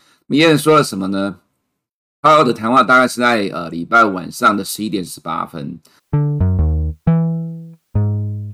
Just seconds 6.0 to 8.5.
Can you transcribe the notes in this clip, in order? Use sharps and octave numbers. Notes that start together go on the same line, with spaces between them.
D3
F#2
D#2
E3
G#2